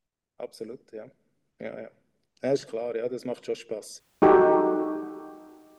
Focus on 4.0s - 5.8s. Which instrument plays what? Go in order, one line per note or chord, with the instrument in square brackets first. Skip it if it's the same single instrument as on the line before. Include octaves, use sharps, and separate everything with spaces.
[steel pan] D#4 F#4 G4 A4